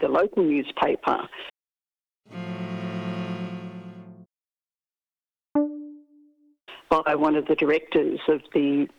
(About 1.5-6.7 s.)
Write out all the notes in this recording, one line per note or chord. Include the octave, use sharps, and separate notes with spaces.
A2 F3 F#3
D4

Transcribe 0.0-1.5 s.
the local newspaper